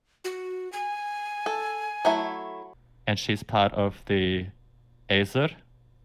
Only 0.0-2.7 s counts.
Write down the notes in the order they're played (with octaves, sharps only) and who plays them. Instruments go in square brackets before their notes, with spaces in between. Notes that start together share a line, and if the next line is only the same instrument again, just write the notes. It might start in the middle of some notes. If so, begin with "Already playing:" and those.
[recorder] F#4
G#5
[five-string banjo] A4
F#3 A3 E4